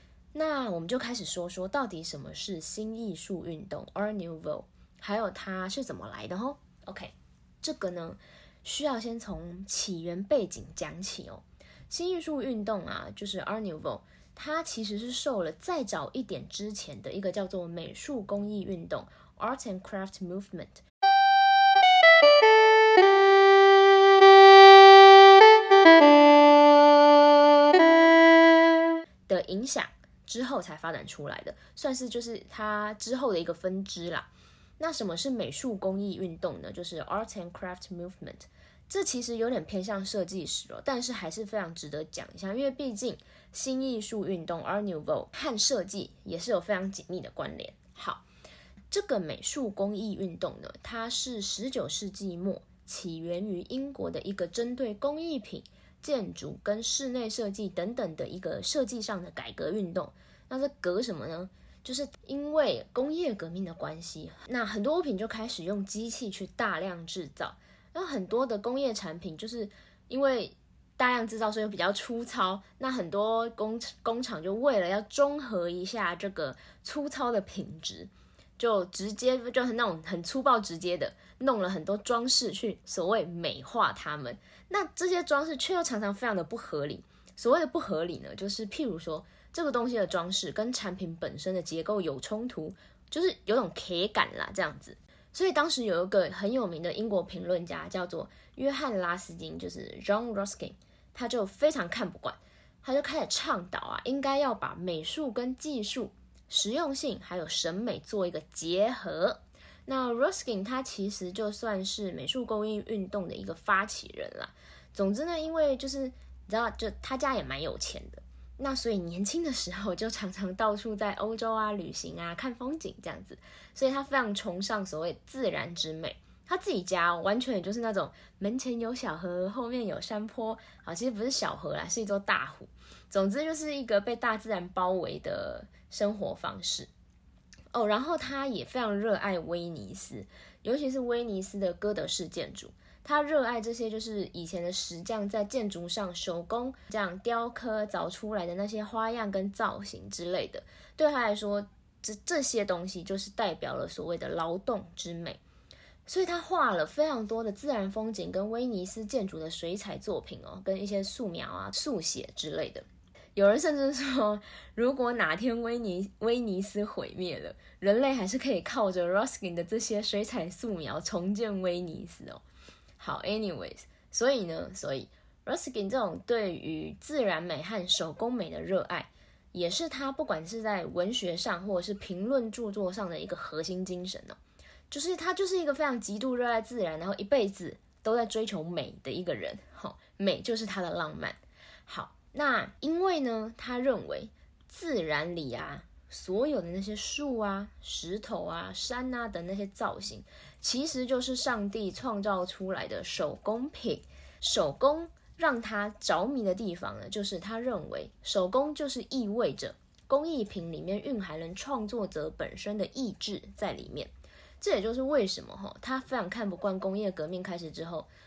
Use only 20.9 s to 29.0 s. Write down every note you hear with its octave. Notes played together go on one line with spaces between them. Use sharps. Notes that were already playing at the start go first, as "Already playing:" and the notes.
G5
G5
F#5
E5
D5
A4
F#4
G4
G4
A4
G4
E4
D4
F#4
E4